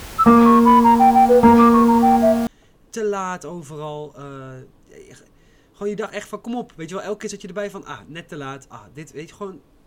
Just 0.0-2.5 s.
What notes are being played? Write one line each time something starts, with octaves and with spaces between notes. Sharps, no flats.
E6
A#3 D6
C#6
B5
A#5
G5
G5
B4
A#3 A#5
D6
C#6
A#5
G5
E5